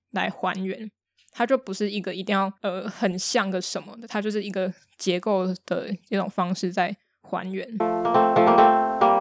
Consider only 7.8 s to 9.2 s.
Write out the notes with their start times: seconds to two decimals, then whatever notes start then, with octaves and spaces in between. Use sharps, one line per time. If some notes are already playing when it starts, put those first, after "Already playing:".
Already playing: F3 A3
8.05 A#3
8.14 A3 C4
8.36 F3 A3
8.46 G3 A#3
8.58 A3 C4
9.01 G3 A#3